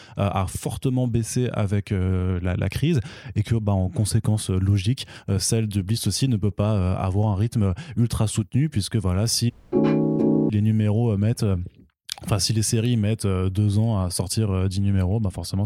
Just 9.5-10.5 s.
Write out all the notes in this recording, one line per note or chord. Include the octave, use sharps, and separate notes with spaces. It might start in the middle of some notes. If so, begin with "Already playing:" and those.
D#3 A3 C#4 F#4
D#3 A3 C#4 F#4